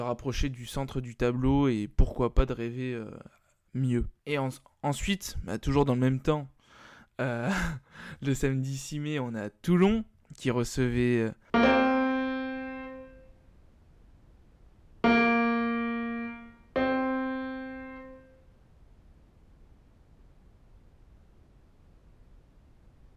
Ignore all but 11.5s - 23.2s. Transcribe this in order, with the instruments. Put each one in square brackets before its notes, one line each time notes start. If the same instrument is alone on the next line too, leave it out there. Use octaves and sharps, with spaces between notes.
[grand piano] A#3
C4
A#3
C4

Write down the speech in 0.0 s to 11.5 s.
rapprocher du centre du tableau, et pourquoi pas de rêver mieux. Et ensuite, bah, toujours dans le même temps, euh, le samedi 6 mai, on a Toulon qui recevait euh,